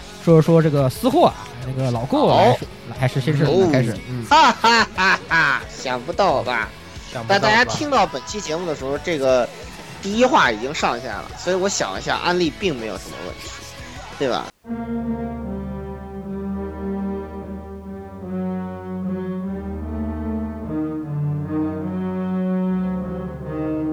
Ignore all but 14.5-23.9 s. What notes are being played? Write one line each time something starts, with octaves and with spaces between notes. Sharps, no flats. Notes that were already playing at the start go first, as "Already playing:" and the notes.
D2 C3 A#3
A#3
G3
D#2 G3
G3
F#2 G3
F#3
F#3
D#2 G3
A3
D#3
F#2 D3
D#3
F#3
D2 C3
F#3
D#3